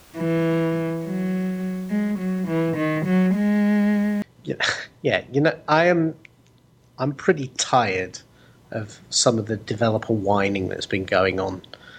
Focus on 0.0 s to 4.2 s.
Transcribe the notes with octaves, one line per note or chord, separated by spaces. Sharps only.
E3
F#3
G#3
F#3
E3
D#3
F#3
G#3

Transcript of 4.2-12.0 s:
yeah, you know, I am, I'm pretty tired of some of the developer whining that's been going on